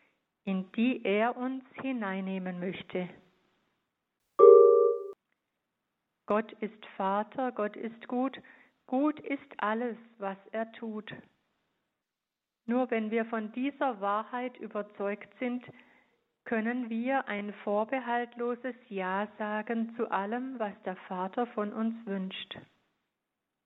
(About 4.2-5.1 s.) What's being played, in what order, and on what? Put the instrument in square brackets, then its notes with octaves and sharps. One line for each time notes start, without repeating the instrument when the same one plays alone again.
[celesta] G4 G#4 A#4 C#5 D6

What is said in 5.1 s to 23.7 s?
Gott ist Vater, Gott ist gut, gut ist alles, was er tut. Nur wenn wir von dieser Wahrheit überzeugt sind, können wir ein vorbehaltloses Ja sagen zu allem, was der Vater von uns wünscht.